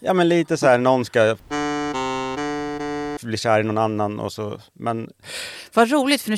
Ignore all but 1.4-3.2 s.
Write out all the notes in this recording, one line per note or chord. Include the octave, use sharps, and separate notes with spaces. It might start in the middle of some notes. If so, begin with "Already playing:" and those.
D3
C3
D3
D3